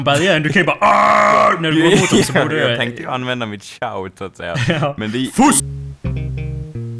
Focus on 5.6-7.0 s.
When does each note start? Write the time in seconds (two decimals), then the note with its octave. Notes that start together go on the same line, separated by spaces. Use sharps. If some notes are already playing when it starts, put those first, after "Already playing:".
Already playing: C#2 C#3
6.04 C2 C3 F3
6.16 D#3
6.37 D#3
6.75 A#2